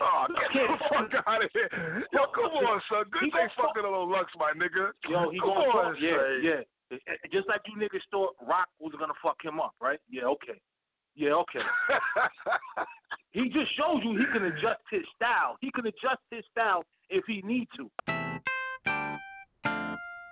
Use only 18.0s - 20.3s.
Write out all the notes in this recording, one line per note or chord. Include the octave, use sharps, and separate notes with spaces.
E2 C3 E3 A3 E5
C5
D2 D3 G3 D4 G5
F2 D3 A3 D4 F5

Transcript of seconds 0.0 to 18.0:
Oh, get can't. the fuck out of here. Yo, come on, son. Goodz ain't fucking on no Lux, my nigga. Yo, he come gonna on, fuck. Yeah, son. yeah. Just like you niggas thought Roc was gonna fuck him up, right? Yeah, okay. Yeah, okay. He just shows you he can adjust his style. He can adjust his style if he need to.